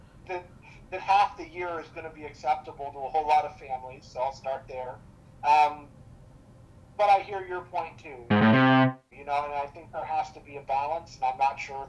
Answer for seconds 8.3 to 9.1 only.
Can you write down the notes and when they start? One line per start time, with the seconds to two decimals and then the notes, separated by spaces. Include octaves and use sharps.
8.31 G#2
8.42 A2
8.53 C3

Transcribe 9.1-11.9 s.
You know, and I think there has to be a balance, and I'm not sure